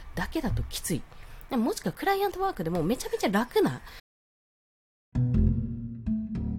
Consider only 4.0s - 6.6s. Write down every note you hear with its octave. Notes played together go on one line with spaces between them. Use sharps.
B2
F1 E2
A#2
A3
D1